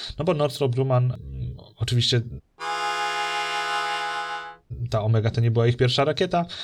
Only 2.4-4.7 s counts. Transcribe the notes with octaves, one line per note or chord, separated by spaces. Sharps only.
E3 F4 G#4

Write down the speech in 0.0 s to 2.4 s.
no bo Northrop Grumman Oczywiście